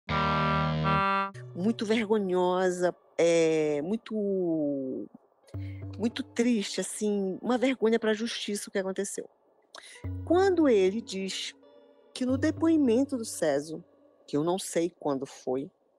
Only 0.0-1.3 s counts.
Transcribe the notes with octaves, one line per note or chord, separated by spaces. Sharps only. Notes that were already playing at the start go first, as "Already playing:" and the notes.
D#2 G3
G3